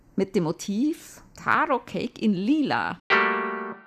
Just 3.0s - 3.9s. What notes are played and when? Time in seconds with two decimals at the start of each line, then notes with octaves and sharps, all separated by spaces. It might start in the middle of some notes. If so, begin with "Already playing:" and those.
3.10 G3 A3 A#3 F#4 G4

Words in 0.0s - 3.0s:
mit dem Motiv Taro Cake in lila.